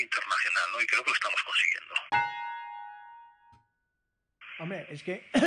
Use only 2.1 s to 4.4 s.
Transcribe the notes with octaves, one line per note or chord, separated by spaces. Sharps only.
G#5 A#5 F#6 C7 E7